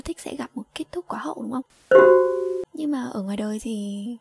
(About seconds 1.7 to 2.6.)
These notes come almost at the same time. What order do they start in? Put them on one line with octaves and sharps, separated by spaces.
C5 G4 F#4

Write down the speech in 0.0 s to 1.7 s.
thích sẽ gặp một kết thúc quá hậu đúng không?